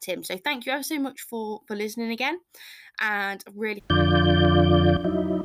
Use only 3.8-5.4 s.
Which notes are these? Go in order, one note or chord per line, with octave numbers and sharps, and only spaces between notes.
F2 D3 F4 D5 G6
F#3 D#4 E4